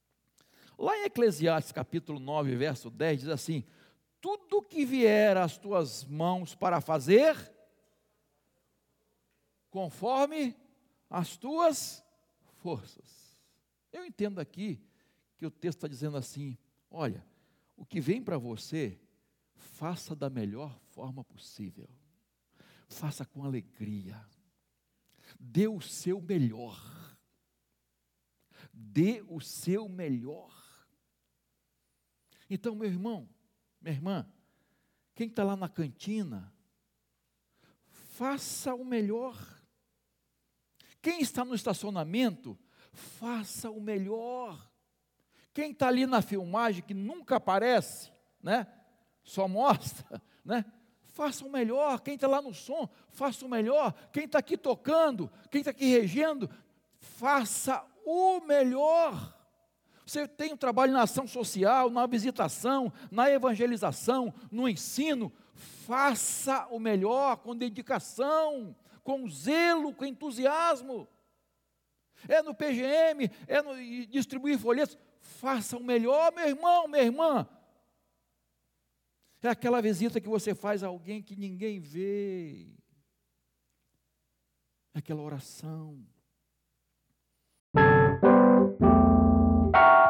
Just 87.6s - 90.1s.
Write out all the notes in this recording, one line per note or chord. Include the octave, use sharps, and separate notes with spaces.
G1 F#2 C3 A4 A5 G#6
G3 B3 G4 B4 C5
B1 E2 A3 G4
E5 F#5 G5 A#5 C#6 F6